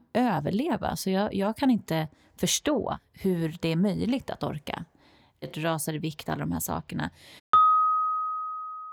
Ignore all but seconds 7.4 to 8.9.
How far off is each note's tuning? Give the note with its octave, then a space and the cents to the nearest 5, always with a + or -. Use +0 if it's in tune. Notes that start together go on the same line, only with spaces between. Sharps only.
D#6 +20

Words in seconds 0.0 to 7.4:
överleva. Så jag, jag kan inte förstå hur det är möjligt att orka. Ett rasar i vikt, alla de här sakerna.